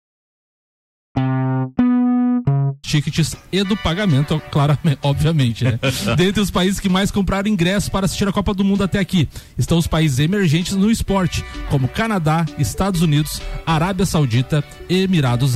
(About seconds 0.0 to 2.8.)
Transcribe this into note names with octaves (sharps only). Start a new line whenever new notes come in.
C3
B3
C#3